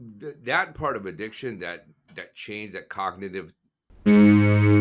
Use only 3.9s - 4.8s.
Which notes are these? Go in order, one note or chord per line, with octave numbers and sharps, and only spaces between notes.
G#2 C#7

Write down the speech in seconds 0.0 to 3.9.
th- that part of addiction that that change that cognitive